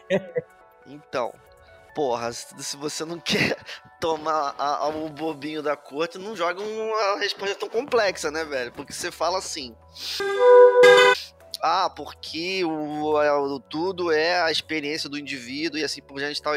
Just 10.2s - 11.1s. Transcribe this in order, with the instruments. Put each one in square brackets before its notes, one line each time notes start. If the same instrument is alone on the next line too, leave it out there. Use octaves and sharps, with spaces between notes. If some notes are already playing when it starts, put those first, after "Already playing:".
Already playing: [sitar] G4
[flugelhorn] B4
B4
[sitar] G4
B4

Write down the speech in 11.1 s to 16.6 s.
Ah, porque o, o, tudo é a experiência do indivíduo e assim por diante, tal